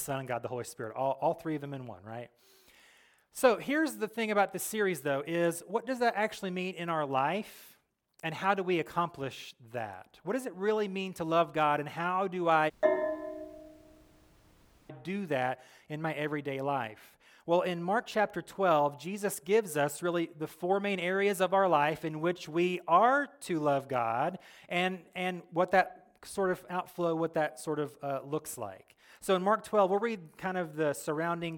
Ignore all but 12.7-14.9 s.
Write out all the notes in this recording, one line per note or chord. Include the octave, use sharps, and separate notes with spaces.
D#4 E4 F#4 D#5 E5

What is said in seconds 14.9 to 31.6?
do that in my everyday life? Well, in Mark chapter 12, Jesus gives us really the four main areas of our life in which we are to love God and, and what that sort of outflow, what that sort of uh, looks like. So in Mark 12, we'll read kind of the surrounding